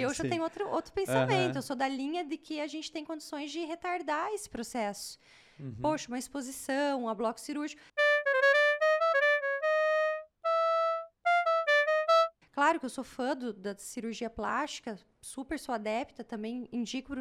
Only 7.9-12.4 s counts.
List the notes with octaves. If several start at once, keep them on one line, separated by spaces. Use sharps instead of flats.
D5
C#5
C5
C#5
D5
D#5
E5
C#5
D5
C#5
D#5
E5
F5
E5
D5
D#5
E5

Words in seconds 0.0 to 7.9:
Eu já tenho outro, outro pensamento. Aham. Eu sou da linha de que a gente tem condições de retardar esse processo. Uhum. Poxa, uma exposição, um bloco cirúrgico.